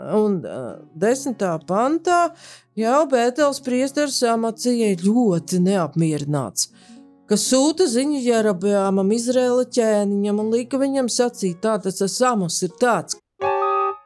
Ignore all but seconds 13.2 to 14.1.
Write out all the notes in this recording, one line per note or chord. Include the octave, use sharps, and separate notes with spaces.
G4 C#5 G#5 A5
D#6